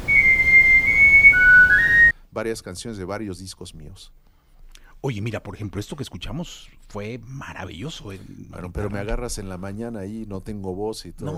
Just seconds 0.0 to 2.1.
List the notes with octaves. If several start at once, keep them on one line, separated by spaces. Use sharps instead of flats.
C#7
C7
C7
C7
C#7
F#6
G#6
A#6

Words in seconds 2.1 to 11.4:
varias canciones de varios discos míos. Oye, mira, por ejemplo, esto que escuchamos fue maravilloso. en- Bueno, pero me agarras en la mañana ahí, no tengo voz y todo.